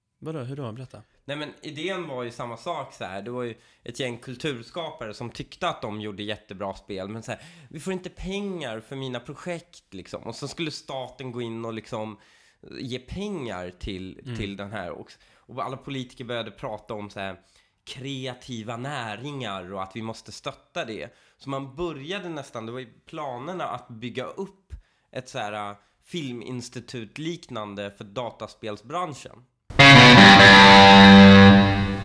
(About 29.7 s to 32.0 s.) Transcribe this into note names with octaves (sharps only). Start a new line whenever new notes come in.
C#3
B2
G2
G2